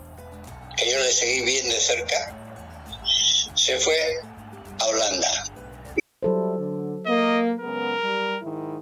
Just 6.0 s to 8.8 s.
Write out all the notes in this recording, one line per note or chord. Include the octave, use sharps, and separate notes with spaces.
F#3 G3 E4 A4 C5
D3
A#3 D#5
C#3 G#3 B3 A#4
G3
G#2 D#3 E4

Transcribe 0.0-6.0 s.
que yo le seguí bien de cerca, se fue a Holanda.